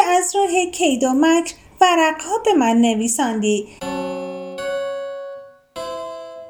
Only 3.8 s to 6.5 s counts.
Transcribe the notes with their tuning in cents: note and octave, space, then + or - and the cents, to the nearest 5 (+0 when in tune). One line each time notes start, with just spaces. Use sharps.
F#3 +10 C#4 -40 A5 -10
C#5 +0 F#5 +0
E4 +0 C5 -30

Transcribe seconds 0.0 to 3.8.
از راه کید و مکر ورقها به من نویساندی.